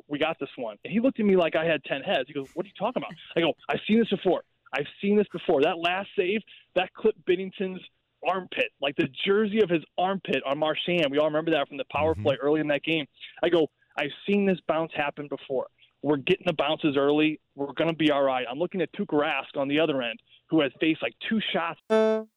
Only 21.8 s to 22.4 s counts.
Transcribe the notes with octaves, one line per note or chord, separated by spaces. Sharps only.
A3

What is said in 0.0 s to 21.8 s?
We got this one." And he looked at me like I had ten heads. He goes, "What are you talking about?" I go, "I've seen this before. I've seen this before. That last save, that clip Binnington's armpit, like the jersey of his armpit on Marchand. We all remember that from the power mm-hmm. play early in that game. I go, I've seen this bounce happen before. We're getting the bounces early. We're going to be all right. I'm looking at Tuukka Rask on the other end, who has faced like two shots,